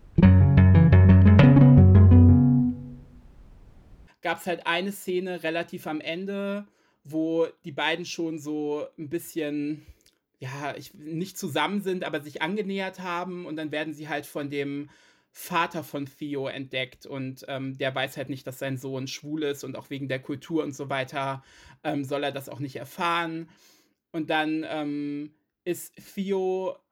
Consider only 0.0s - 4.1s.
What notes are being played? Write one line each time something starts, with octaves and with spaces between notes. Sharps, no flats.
E3
F#2 F#3
C#3
F#2
C#3 E3
F#2 F#3
F#2 F#3
F#2 G#3
C#3 B3
C#4
C#3 B3
F#2 F#3
F#2 G#3
F#2 B3
C#3